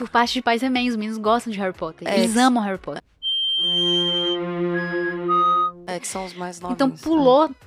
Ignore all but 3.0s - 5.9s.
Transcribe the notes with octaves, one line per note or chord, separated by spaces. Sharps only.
G7
F3
G#6
D#6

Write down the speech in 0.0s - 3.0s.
por parte de pais também, os meninos gostam de Harry Potter. É, eles amam Harry Potter.